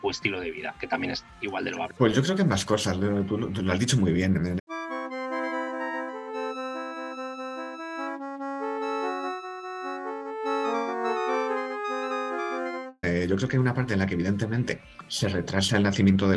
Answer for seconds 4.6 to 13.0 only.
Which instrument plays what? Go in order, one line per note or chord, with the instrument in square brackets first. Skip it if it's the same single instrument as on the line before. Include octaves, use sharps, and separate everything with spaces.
[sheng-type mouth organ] E4 D6
C4 C#6
C4 C6
E4 C6
C6
C4 B5
E4
A#5
C4
B5
A4
C4 E6
C4
E4
C4
C4
C4
E4
E4
C#4
C#4
C#4
A4
C#4 E6
F#4
F#4
F#4
F#4
C#4
A4
A4
C#4 E6
A#3 D#6
D6
F#4
A4 E6
D#6
C4 D6
G#4
C6
G#4
D#6
C4
E6
G#4 D#6
F4
D6
C4
C6
C4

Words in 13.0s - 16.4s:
Yo creo que hay una parte en la que evidentemente se retrasa el nacimiento de